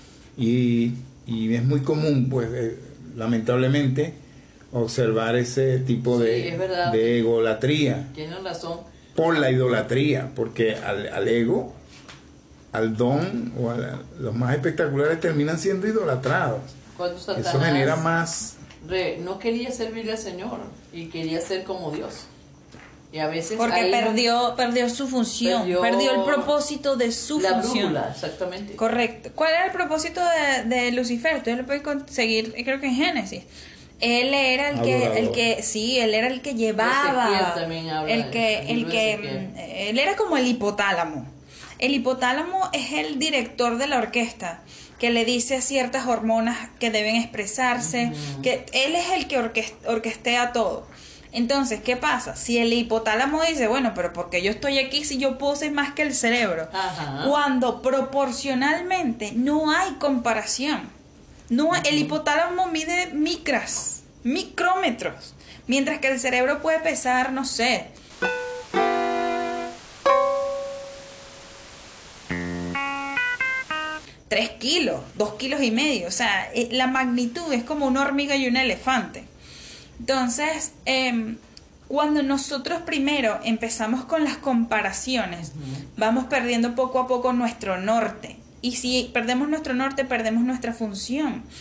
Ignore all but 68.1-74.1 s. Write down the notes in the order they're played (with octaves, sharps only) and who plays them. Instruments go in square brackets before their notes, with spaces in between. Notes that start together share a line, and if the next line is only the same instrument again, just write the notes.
[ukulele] B4 A5
[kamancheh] B3 F4 [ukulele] G4 A4
[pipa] C4 C#5
[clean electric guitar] F2
C#4
B4
C5
D#4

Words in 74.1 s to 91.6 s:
3 kilos, 2 kilos y medio. O sea, eh, la magnitud es como una hormiga y un elefante. Entonces, em, cuando nosotros primero empezamos con las comparaciones, vamos perdiendo poco a poco nuestro norte. Y si perdemos nuestro norte, perdemos nuestra función.